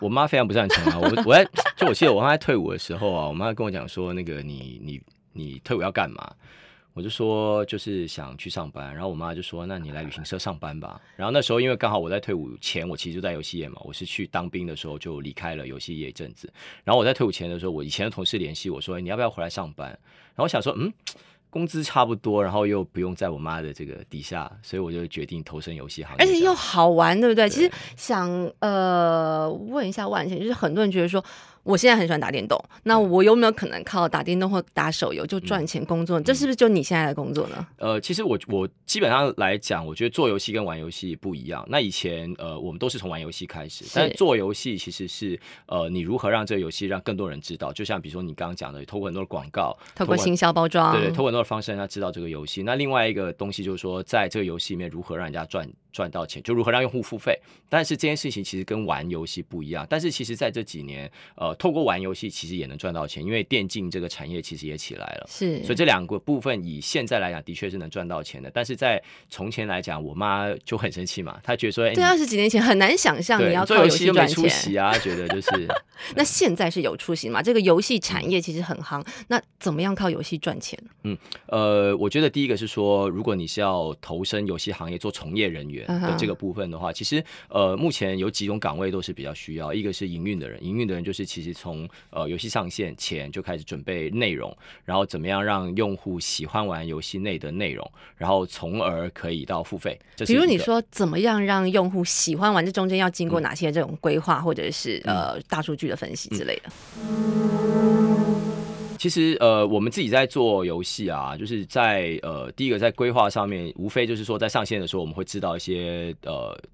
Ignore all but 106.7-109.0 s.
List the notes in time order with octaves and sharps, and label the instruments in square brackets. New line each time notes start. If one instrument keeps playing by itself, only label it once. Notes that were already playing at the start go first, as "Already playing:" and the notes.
[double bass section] E3 G#3 A3